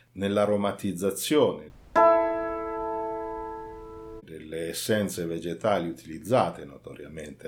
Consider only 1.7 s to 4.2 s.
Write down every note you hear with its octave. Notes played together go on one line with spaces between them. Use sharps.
E4 A4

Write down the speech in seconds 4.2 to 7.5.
delle essenze vegetali utilizzate, notoriamente